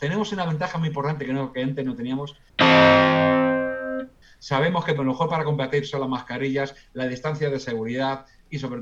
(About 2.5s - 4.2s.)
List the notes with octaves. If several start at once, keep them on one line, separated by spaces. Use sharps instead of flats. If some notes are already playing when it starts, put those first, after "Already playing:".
C4 D#5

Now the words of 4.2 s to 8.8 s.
Sabemos que lo mejor para combatir son las mascarillas, la distancia de seguridad y sobre